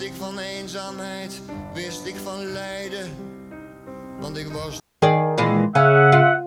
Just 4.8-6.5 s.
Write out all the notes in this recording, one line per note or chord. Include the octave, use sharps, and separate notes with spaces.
D#3 G#4 D5
A#2 E3 G#3
C#3 C#4 E5 F#5
F4